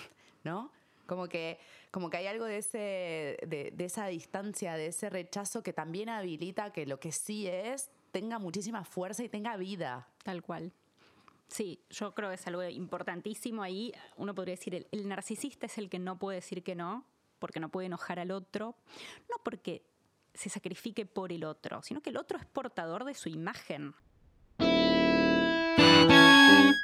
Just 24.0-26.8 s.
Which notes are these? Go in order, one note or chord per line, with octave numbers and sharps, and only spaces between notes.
D#1 E4
E3 D4 B4 F#6
C#4 G#5 A5 G#6
G2